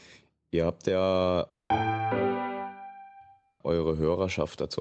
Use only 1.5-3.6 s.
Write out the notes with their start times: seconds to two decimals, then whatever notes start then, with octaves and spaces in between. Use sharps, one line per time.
1.70 A2 G5
2.11 G3 B3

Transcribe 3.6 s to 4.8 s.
eure Hörerschaft dazu